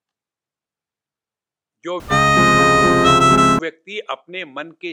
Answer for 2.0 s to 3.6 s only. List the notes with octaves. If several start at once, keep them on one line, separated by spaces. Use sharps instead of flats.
C#2 D#5
C3 F3 G#3
C#2
C3 F3 G#3
C#2 E5
E5
C3 F3 G#3
E5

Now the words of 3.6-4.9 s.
व्यक्ति अपने मन की